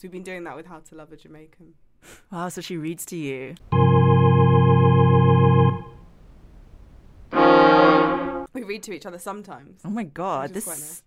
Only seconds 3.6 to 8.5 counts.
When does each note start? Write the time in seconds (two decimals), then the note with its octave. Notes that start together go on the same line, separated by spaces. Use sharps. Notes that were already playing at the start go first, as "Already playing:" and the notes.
3.72 G2 C3 F3 A#4 G#5 C6
7.34 D#3 F3 C#4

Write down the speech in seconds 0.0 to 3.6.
We've been doing that with How to Love a Jamaican. wow, so she reads to you.